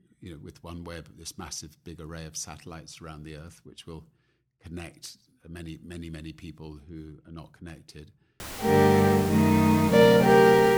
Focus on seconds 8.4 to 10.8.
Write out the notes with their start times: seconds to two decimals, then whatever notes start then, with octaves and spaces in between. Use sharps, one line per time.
8.62 G2 D3 A3 G4 A#4
9.27 F#2 D#3 A3 D#4
9.92 D2 C3 F#3 A#4 D5
10.24 G4 A#4